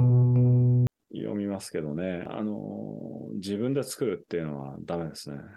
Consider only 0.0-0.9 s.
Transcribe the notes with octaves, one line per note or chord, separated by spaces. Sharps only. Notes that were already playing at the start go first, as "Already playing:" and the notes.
Already playing: B2
B2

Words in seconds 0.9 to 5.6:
読みますけどね。あの、自分で作るっていうのはダメですね。